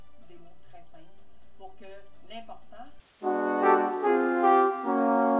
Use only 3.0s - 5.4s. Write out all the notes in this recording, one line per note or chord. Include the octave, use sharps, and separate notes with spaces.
G#3 B3 D4 F#4
G4 A4
C4 F4 G#4
G4
A#3 C#4 F#4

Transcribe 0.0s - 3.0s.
des mots très simples pour que l'important,